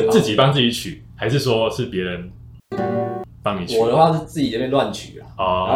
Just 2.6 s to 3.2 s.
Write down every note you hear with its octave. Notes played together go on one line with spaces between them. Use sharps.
G4
A#2 G3 F#4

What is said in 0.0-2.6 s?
是自己帮自己取，还是说是别人